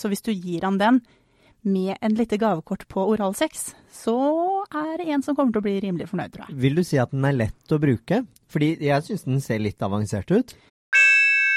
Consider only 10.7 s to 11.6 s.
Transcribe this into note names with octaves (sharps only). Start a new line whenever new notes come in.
G6 G#6 C#7 E7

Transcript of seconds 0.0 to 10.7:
Så hvis du gir han den med en lite gavekort på oralsex, så er det en som kommer til å bli rimelig fornøyd, tror jeg. Vil du si at den er lett å bruke? Fordi jeg syns den ser litt avansert ut.